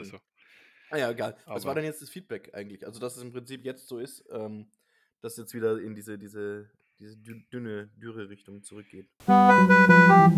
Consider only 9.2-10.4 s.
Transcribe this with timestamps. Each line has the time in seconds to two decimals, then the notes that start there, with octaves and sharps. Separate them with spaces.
9.28 G3 B3
9.48 B4
9.58 F#3
9.69 B4
9.89 F3 B4
10.09 G4
10.19 E3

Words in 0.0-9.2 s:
Also. Ah ja, egal. Was war Aber denn jetzt das Feedback eigentlich? Also, dass es im Prinzip jetzt so ist, ähm, dass jetzt wieder in diese, diese, diese dü- dünne, dürre Richtung zurückgeht.